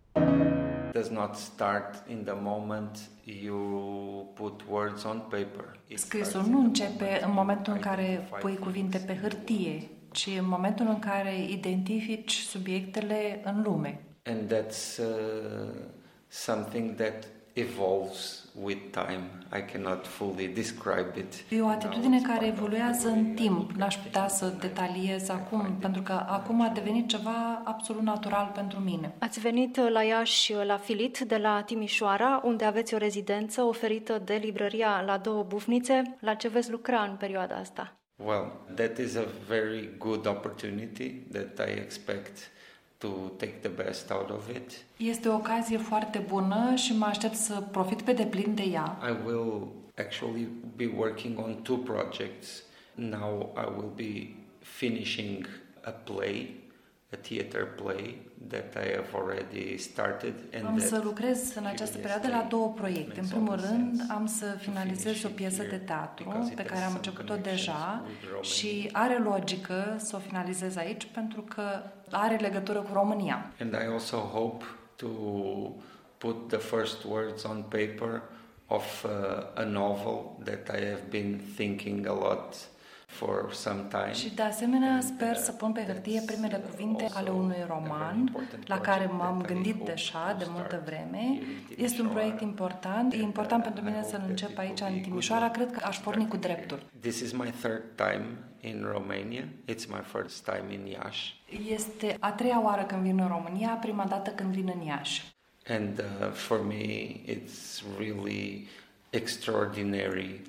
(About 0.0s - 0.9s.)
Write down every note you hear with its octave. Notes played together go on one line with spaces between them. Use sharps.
E2 C#3 E3 D#4
C#4
D#4